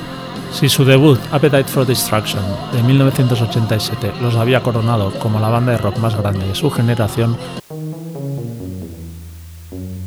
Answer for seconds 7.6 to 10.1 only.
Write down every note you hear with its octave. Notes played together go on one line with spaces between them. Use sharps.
D#3
E3
C#3
A#2
F#2
E2
F#2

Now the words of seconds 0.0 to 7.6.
Si su debut, Appetite for Destruction, de 1987, los había coronado como la banda de rock más grande de su generación,